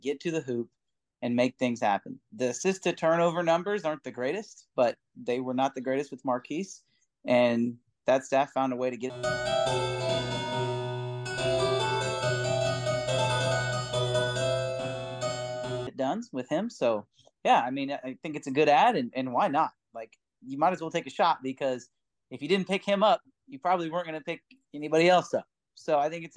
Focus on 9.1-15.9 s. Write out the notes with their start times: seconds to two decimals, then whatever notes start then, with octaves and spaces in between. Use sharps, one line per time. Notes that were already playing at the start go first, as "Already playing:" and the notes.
Already playing: B2
9.24 D#5 F#5
9.45 E5 G5
9.66 B2 A4 C5
10.00 E4
10.09 B3 D#4
10.31 B3 D#4
10.52 B2
11.26 F#4
11.38 B2 C4 E4
11.58 E4 G4
11.80 F#4 A4
12.01 C5 E5
12.22 B2 D#5 F#5
12.44 E5 G5
12.61 E5
12.65 D#5 F#5
12.86 D#5 F#5
13.08 B2 C5 E5
13.18 A4 C5
13.30 B4 D#5
13.40 C5 E5
13.51 D#5 F#5
13.72 D#5 F#5
13.93 B2 B4 D#5
14.14 B4 D#5
14.36 C5 E5
14.79 B2
15.21 D#5 F#5
15.64 B2